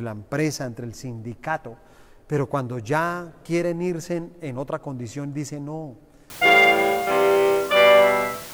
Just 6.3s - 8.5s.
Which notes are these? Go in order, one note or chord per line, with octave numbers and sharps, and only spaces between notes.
A2 E3 G3 F5
F5
C3 E3 G3
B2 G3 D5
E5